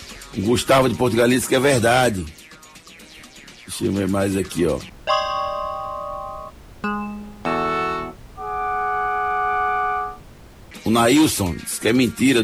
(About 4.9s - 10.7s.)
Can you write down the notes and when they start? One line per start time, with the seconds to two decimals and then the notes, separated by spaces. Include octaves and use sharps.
5.07 D5 D#5 G5 C6 C#6 D#6
6.84 G#3 E7
7.45 E2 F#4 A4
8.39 G#4 F#5 D6